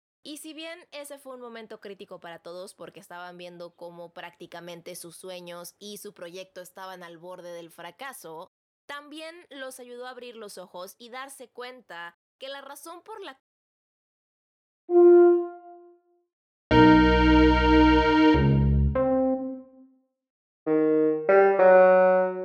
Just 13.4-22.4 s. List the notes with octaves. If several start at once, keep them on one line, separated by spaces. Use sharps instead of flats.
F4
B1 D#4 A#4
C#2
C4
D#3
G3
F#3